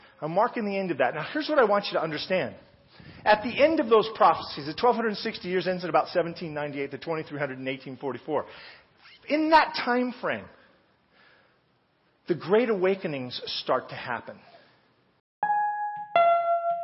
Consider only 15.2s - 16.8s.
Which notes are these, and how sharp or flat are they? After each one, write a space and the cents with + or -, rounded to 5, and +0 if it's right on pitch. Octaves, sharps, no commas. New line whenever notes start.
G#5 +5
F5 -40